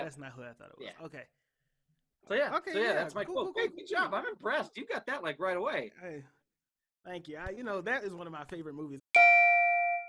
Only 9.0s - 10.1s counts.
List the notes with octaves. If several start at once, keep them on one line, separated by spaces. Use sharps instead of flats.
F5 D7